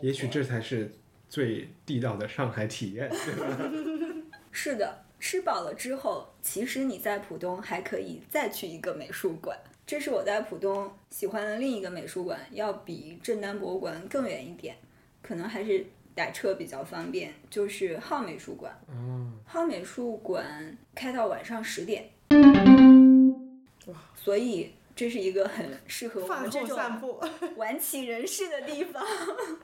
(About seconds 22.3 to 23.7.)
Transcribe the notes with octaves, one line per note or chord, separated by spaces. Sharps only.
D4
C#4
G3
C4
C4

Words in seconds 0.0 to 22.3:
也许这才是最地道的上海体验，对吧？是的。吃饱了之后，其实你在浦东还可以再去一个美术馆，这是我在浦东喜欢的另一个美术馆，要比镇南博物馆更远一点，可能还是打车比较方便，就是浩美术馆。嗯，浩美术馆开到晚上十点，